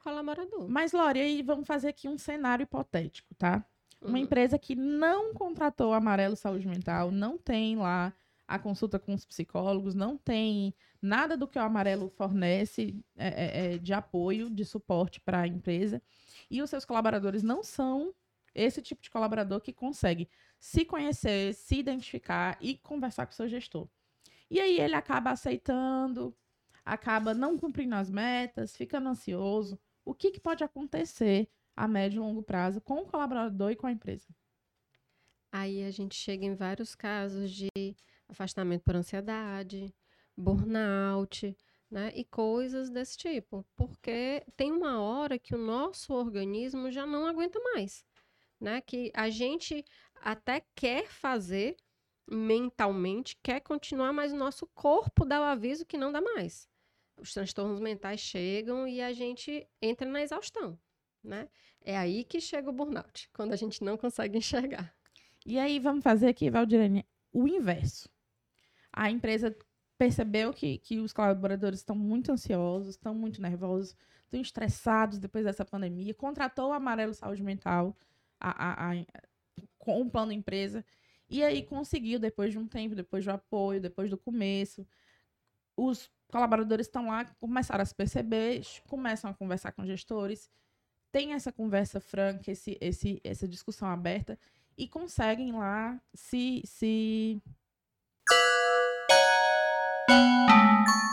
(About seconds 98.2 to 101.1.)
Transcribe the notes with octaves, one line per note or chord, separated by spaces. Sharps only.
B4 F5 D6 E6 F#6 G#6
C#5 D#5 F#5 A#5 F#6 G#6
B3 C#5 F#5 G5
G#3 A3
C#6 A6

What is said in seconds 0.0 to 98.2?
o colaborador. Mas, Lore, aí vamos fazer aqui um cenário hipotético, tá? Uma Uhum. empresa que não contratou o Amarelo Saúde Mental, não tem lá a consulta com os psicólogos, não tem nada do que o Amarelo fornece é, é, é, de apoio, de suporte para a empresa, e os seus colaboradores não são esse tipo de colaborador que consegue se conhecer, se identificar e conversar com o seu gestor. E aí ele acaba aceitando, acaba não cumprindo as metas, ficando ansioso. O que, que pode acontecer a médio e longo prazo com o colaborador e com a empresa? Aí a gente chega em vários casos de afastamento por ansiedade, burnout, né? E coisas desse tipo. Porque tem uma hora que o nosso organismo já não aguenta mais, né? Que a gente até quer fazer mentalmente, quer continuar, mas o nosso corpo dá o aviso que não dá mais. Os transtornos mentais chegam e a gente entra na exaustão, né? É aí que chega o burnout, quando a gente não consegue enxergar. E aí vamos fazer aqui, Valdirene, o inverso. A empresa percebeu que, que os colaboradores estão muito ansiosos, estão muito nervosos, estão estressados depois dessa pandemia, contratou o Amarelo Saúde Mental a- a- a- com o plano empresa, e aí conseguiu, depois de um tempo, depois do apoio, depois do começo, os colaboradores estão lá, começaram a se perceber, começam a conversar com gestores, tem essa conversa franca, esse, esse, essa discussão aberta, e conseguem lá se, se